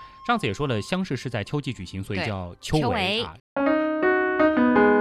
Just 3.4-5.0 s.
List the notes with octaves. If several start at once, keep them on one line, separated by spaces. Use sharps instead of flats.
C#4
D#4
F#4
D#4
B3
G#3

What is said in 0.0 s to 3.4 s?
上次也说了，乡试是在秋季举行，所以叫秋闱啊。